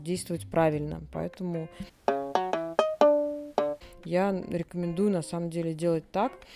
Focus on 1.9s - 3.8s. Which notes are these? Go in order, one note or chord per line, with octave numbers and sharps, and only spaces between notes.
C#3
F#3
E3
D#5
D4
D3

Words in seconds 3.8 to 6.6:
я рекомендую на самом деле делать так.